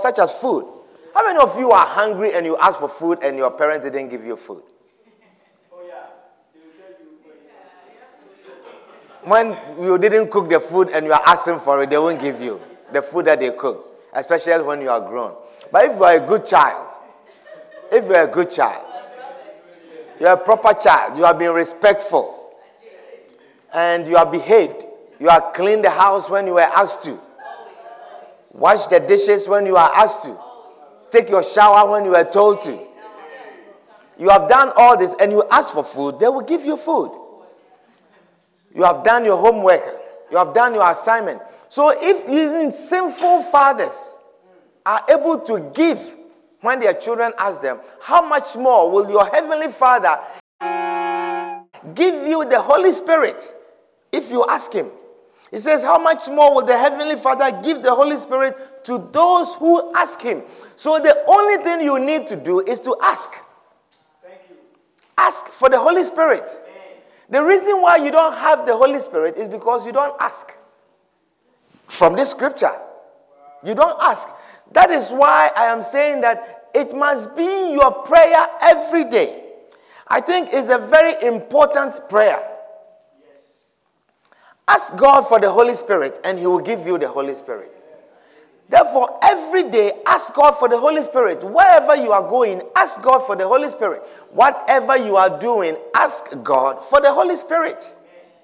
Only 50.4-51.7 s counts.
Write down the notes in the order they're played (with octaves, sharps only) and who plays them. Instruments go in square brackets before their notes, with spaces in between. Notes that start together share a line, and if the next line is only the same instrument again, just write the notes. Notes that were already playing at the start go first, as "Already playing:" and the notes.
[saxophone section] F#3 F4 [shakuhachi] G#5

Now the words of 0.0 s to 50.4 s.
such as food, how many of you are hungry and you ask for food and your parents didn't give you food? When you didn't cook the food and you are asking for it, they won't give you the food that they cook, especially when you are grown. But if you are a good child, if you are a good child, you are a proper child, you have been respectful, and you are behaved, You are clean the house when you were asked to. Wash the dishes when you are asked to. Take your shower when you are told to. You have done all this and you ask for food, they will give you food. You have done your homework, you have done your assignment. So if even sinful fathers are able to give when their children ask them, how much more will your heavenly Father